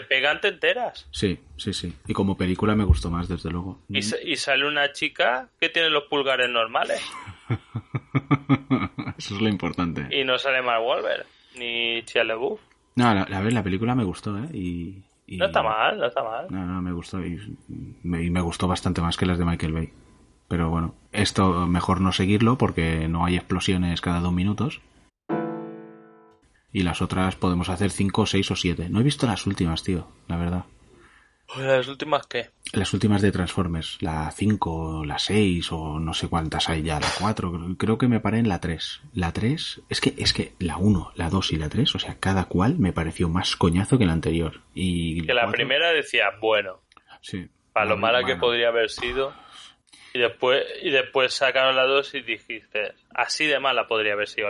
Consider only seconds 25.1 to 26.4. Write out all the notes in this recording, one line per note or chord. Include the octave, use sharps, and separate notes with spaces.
D3 E3 A3 E4 F4 B4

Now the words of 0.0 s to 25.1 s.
pegan te enteras. Sí, sí, sí. Y como película me gustó más, desde luego. Y, sa- y sale una chica que tiene los pulgares normales. Eso es lo importante. Y no sale Mark Wahlberg ni Shia LaBeouf. No, la, la, la película me gustó, ¿eh? Y, y- No está mal, no está mal. No, no, me gustó. Y me, y me gustó bastante más que las de Michael Bay. Pero bueno, esto mejor no seguirlo porque no hay explosiones cada dos minutos.